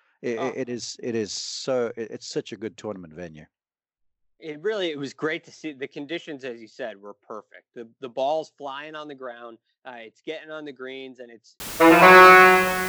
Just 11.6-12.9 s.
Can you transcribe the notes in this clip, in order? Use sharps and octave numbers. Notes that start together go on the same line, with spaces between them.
E3
F3
F#3